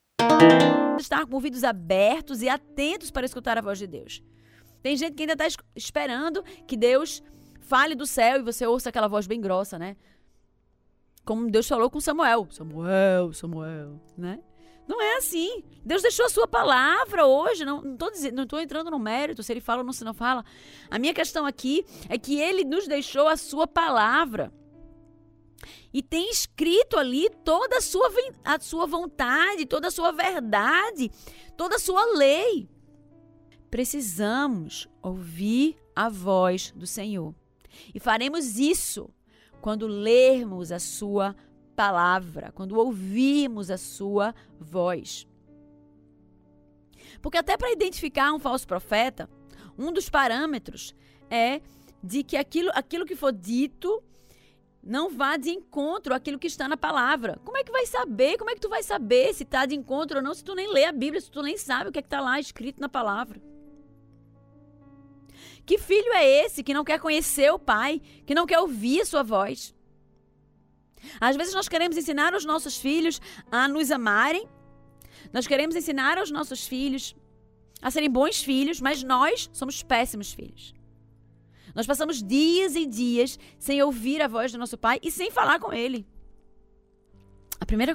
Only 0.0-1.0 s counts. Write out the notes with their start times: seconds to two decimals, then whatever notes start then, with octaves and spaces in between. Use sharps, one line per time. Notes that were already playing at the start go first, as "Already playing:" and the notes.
0.19 A#3
0.29 D#4
0.40 E3
0.50 C4
0.60 D4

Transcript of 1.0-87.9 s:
estar com ouvidos abertos e atentos para escutar a voz de Deus. Tem gente que ainda está esperando que Deus fale do céu e você ouça aquela voz bem grossa, né? Como Deus falou com Samuel. Samuel, Samuel, né? Não é assim. Deus deixou a sua palavra hoje. Não estou não tô entrando no mérito se ele fala ou não, se não fala. A minha questão aqui é que ele nos deixou a sua palavra. E tem escrito ali toda a sua, a sua vontade, toda a sua verdade, toda a sua lei. Precisamos ouvir a voz do Senhor. E faremos isso quando lermos a Sua palavra, quando ouvirmos a Sua voz. Porque, até para identificar um falso profeta, um dos parâmetros é de que aquilo, aquilo que for dito não vá de encontro àquilo que está na palavra. Como é que vai saber? Como é que tu vai saber se está de encontro ou não se tu nem lê a Bíblia, se tu nem sabe o que é está lá escrito na palavra? Que filho é esse que não quer conhecer o pai, que não quer ouvir a sua voz? Às vezes nós queremos ensinar os nossos filhos a nos amarem, nós queremos ensinar aos nossos filhos a serem bons filhos, mas nós somos péssimos filhos. Nós passamos dias e dias sem ouvir a voz do nosso pai e sem falar com ele. A primeira